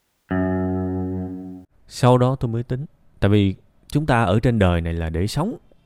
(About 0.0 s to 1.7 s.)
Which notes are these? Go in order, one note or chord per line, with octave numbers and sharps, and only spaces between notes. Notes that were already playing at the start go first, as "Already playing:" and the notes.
F#2